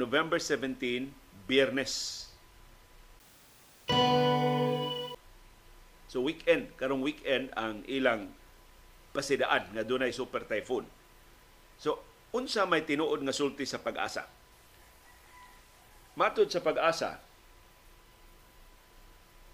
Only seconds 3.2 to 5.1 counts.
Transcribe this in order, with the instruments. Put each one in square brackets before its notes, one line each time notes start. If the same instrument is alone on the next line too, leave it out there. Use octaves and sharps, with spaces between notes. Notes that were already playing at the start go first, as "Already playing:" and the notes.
[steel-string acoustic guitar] D3 B3 [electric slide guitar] B4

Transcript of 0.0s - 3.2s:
November 17 Biyernes.